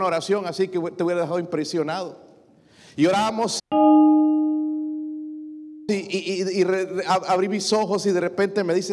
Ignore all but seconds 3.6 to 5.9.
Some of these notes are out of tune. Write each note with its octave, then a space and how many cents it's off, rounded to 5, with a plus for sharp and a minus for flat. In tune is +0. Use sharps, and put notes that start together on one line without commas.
D#4 -25 D#5 -15 G#5 +0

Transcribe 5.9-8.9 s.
y, abrí mis ojos y de repente me dice